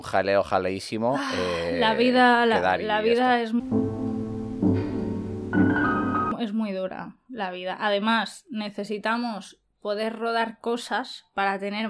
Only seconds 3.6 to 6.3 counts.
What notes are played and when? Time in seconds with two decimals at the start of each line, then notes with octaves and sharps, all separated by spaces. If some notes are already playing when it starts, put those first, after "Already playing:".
Already playing: C4
3.71 A2 A3 C4
4.62 G2 F#3 A3 C4
5.53 G2 F#3 A3 C4 F#6
5.70 G6
5.76 F#6
5.84 D#6
6.15 D#6